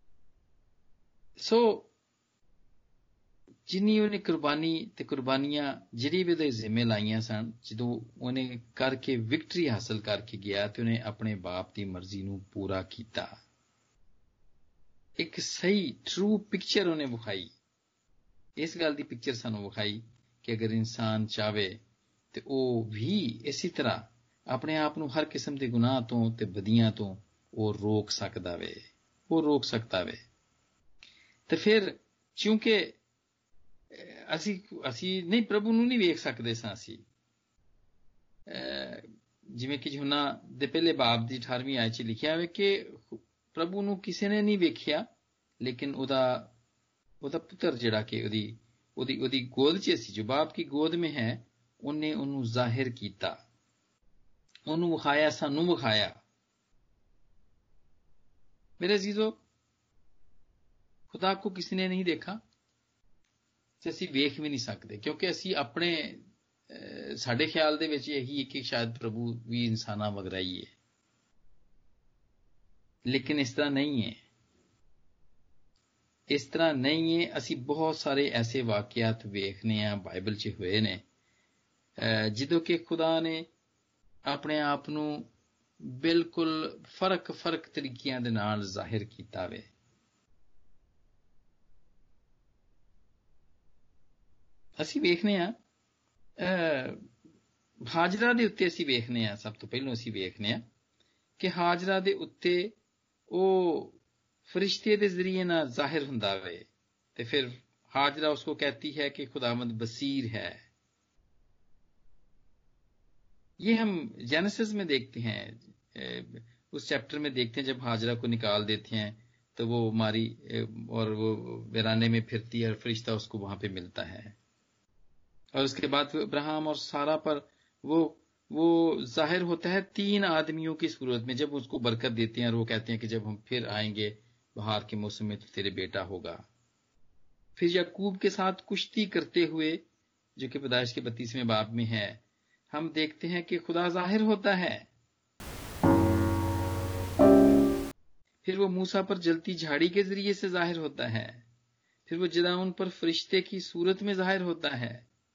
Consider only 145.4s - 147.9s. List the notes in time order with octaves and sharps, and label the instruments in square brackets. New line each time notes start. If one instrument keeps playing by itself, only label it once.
[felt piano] F#2 A2
[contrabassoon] C#2 [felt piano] G4 D5 E5